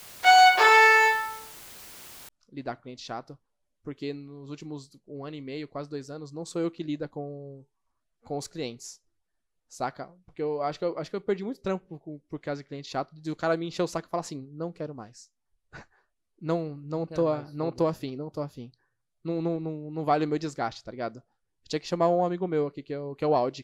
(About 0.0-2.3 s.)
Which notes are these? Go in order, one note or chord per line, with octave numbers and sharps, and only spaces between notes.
F#5
A4